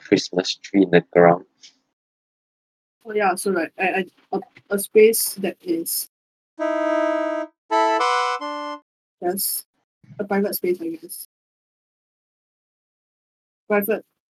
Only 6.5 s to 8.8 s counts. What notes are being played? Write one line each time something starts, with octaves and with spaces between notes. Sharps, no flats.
D#4 E4
E4 A4 A5 B5
B4 F#5 C6 D6 E6
D4 C6